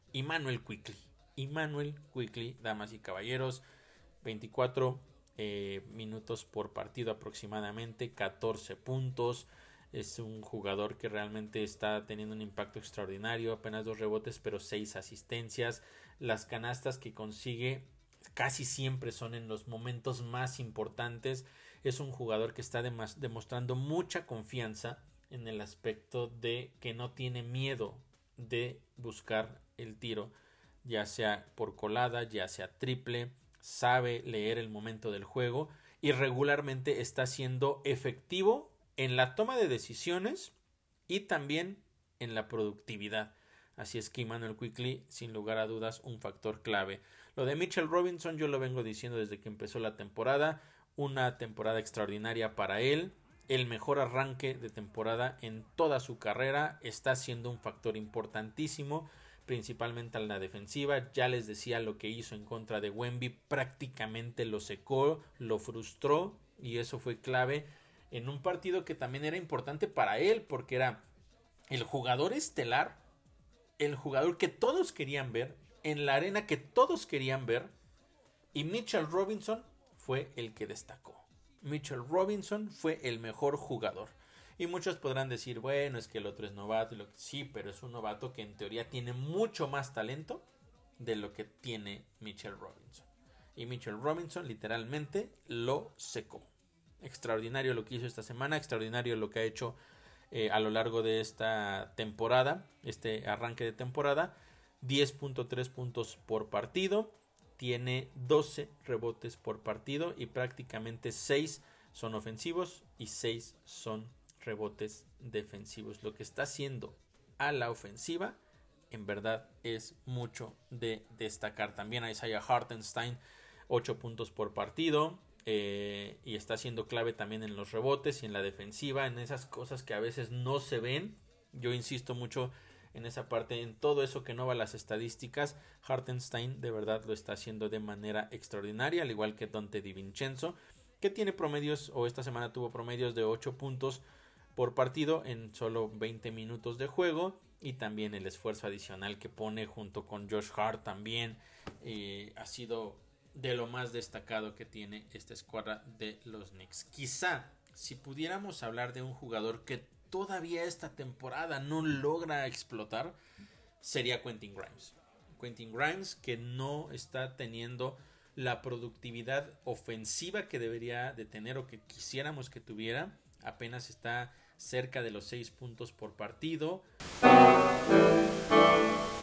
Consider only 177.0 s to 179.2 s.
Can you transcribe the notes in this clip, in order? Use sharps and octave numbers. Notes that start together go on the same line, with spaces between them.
C3 D#3 F#3 B3
A2 E3 G3
G2 E3 A3 D4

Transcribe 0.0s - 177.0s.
Emmanuel Quickly. Emmanuel Quickly, damas y caballeros, 24 eh, minutos por partido aproximadamente, 14 puntos, es un jugador que realmente está teniendo un impacto extraordinario, apenas dos rebotes pero seis asistencias. Las canastas que consigue casi siempre son en los momentos más importantes. Es un jugador que está demostrando mucha confianza en el aspecto de que no tiene miedo de buscar el tiro, ya sea por colada, ya sea triple, sabe leer el momento del juego y regularmente está siendo efectivo en la toma de decisiones y también en la productividad. Así es que Emmanuel Quickly, sin lugar a dudas, un factor clave. Lo de Mitchell Robinson yo lo vengo diciendo desde que empezó la temporada. Una temporada extraordinaria para él. El mejor arranque de temporada en toda su carrera. Está siendo un factor importantísimo, principalmente en la defensiva. Ya les decía lo que hizo en contra de Wemby. Prácticamente lo secó, lo frustró y eso fue clave en un partido que también era importante para él porque era el jugador estelar, el jugador que todos querían ver, en la arena que todos querían ver, y Mitchell Robinson fue el que destacó. Mitchell Robinson fue el mejor jugador. Y muchos podrán decir, bueno, es que el otro es novato. Sí, pero es un novato que en teoría tiene mucho más talento de lo que tiene Mitchell Robinson. Y Mitchell Robinson literalmente lo secó extraordinario lo que hizo esta semana, extraordinario lo que ha hecho eh, a lo largo de esta temporada, este arranque de temporada. 10.3 puntos por partido, tiene 12 rebotes por partido y prácticamente 6 son ofensivos y 6 son rebotes defensivos. Lo que está haciendo a la ofensiva en verdad es mucho de destacar. También a Isaiah Hartenstein, 8 puntos por partido. Eh, y está siendo clave también en los rebotes y en la defensiva, en esas cosas que a veces no se ven. Yo insisto mucho en esa parte, en todo eso que no va a las estadísticas. Hartenstein de verdad lo está haciendo de manera extraordinaria, al igual que Dante Di Vincenzo, que tiene promedios, o esta semana tuvo promedios de 8 puntos por partido en solo 20 minutos de juego y también el esfuerzo adicional que pone junto con Josh Hart también eh, ha sido de lo más destacado que tiene esta escuadra de los Knicks. Quizá si pudiéramos hablar de un jugador que todavía esta temporada no logra explotar, sería Quentin Grimes. Quentin Grimes que no está teniendo la productividad ofensiva que debería de tener o que quisiéramos que tuviera. Apenas está cerca de los 6 puntos por partido.